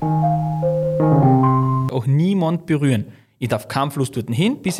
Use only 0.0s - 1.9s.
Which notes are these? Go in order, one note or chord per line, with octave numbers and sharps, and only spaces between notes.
D#3 G#5
F5
G#5
C5
C5
D#3 G#5
C#3
C3 G5
C6
C6